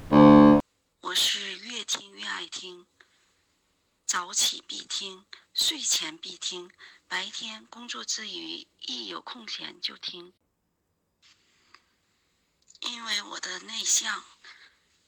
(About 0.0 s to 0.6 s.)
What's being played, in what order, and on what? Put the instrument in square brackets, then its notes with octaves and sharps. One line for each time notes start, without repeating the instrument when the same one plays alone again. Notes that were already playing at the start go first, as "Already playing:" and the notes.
[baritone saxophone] D2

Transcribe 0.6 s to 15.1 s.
我是越听越爱听，早起必听，睡前必听，白天工作之余一有空闲就听。因为我的内向，